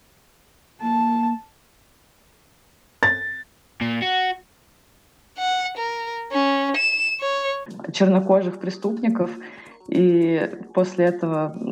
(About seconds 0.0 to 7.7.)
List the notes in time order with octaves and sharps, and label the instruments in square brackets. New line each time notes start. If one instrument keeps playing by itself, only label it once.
[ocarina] A#3 [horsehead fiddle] A5
[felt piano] A6
[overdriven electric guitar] A#2
F#4
[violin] F#5
A#4
C#4
E7
C#5